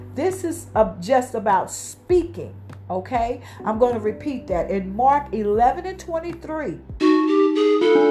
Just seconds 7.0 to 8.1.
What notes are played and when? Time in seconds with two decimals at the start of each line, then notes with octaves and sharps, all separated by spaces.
7.01 D#4 F#4
7.27 G4
7.55 G#4
7.81 F4 A4
7.95 D4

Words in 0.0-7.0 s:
This is just about speaking. Okay, I'm going to repeat that in Mark 11 and 23.